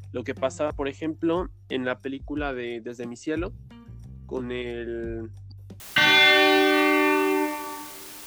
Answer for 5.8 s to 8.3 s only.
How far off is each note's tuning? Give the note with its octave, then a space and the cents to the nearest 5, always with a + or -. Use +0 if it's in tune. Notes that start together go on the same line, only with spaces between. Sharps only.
D4 +35 G4 -35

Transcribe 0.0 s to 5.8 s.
lo que pasaba, por ejemplo, en la película de Desde mi cielo, con el